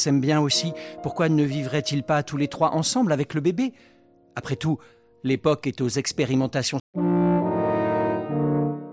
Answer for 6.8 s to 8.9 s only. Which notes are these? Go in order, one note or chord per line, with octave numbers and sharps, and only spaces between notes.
F3 D4
F#2 A2 D#3 D#4 E4 F#4
D3 F#3 A#3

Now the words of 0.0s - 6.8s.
s'aiment bien aussi, pourquoi ne vivraient-ils pas tous les trois ensemble avec le bébé? Après tout, l'époque est aux expérimentations